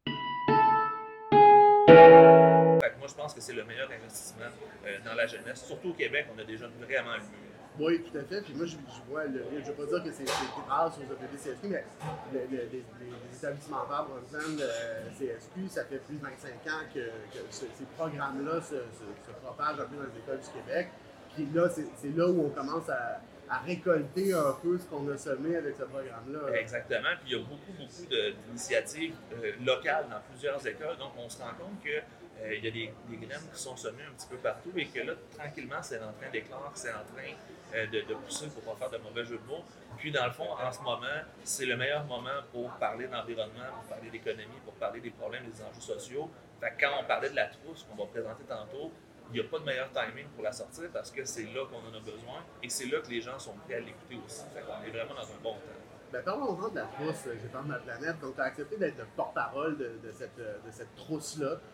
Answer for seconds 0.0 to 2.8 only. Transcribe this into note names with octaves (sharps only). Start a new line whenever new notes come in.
B5
A4
G#4
E3 C#4 A#4